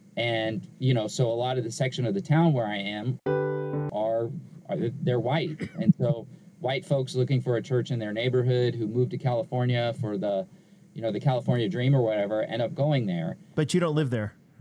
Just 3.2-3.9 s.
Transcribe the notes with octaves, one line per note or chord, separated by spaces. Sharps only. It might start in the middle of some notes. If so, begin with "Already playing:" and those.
D3 G4 B4
D3